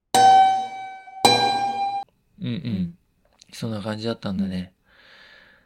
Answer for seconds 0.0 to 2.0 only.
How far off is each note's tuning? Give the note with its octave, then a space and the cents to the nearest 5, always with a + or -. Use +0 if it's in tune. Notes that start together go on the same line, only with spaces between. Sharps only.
G5 -40
G5 +25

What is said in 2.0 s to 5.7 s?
うんうん。んそんな感じだったんだね。